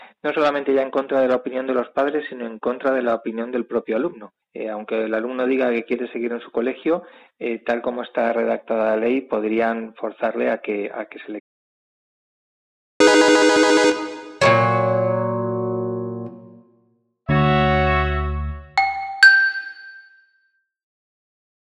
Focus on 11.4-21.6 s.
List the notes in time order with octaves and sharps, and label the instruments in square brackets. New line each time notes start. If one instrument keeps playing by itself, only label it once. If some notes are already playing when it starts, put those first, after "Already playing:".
[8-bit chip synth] D#4 G#4 B4
[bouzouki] A#2 D#3 F#3
[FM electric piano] D2 [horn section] F#4 C#5 E5
[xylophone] G5
G6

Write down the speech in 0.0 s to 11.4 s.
no solamente ya en contra de la opinión de los padres, sino en contra de la opinión del propio alumno. Eh, aunque el alumno diga que quiere seguir en su colegio, eh, tal como está redactada la ley, podrían forzarle a que, a que se le